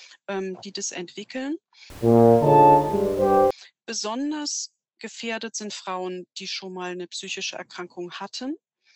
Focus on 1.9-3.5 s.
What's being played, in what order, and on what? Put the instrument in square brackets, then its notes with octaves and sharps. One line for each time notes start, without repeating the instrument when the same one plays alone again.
[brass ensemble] A#2
D3 G#3 D#4 F4 C#5 A5
G2 G#3
G2 G4 C5